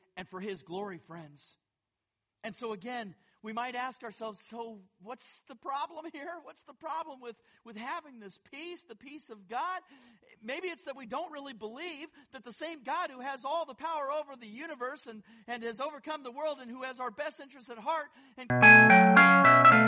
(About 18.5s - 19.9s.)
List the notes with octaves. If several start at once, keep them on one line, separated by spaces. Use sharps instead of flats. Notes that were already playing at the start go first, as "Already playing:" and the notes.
Already playing: B2
A3 G#5
F#3 G5
C#4 F5
B2 E5
E5
A3 F5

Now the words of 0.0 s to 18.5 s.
and for his glory, friends. And so again, we might ask ourselves, so what's the problem here? What's the problem with, with having this peace, the peace of God? Maybe it's that we don't really believe that the same God who has all the power over the universe and, and has overcome the world and who has our best interests at heart and